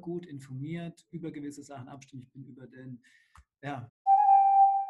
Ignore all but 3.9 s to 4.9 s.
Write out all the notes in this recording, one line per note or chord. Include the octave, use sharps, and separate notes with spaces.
G5
G#5
G5